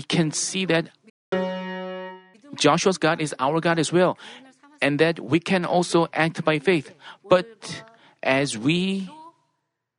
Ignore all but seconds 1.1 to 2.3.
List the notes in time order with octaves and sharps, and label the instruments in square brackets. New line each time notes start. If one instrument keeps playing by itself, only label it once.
[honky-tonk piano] F#3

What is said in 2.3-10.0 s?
Joshua's God is our God as well, and that we can also act by faith. But as we,